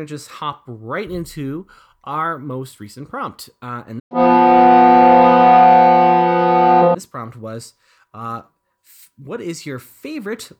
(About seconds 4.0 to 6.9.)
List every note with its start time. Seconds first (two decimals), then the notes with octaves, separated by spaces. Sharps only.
4.14 F3 B3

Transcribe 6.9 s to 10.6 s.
this prompt was, uh, f- "What is your favorite